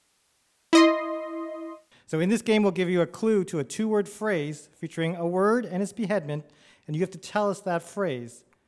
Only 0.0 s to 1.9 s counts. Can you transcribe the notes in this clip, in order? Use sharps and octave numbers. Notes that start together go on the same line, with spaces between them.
E4 D#5 C6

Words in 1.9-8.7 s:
So in this game, we'll give you a clue to a two word phrase featuring a word and its beheadment, and you have to tell us that phrase.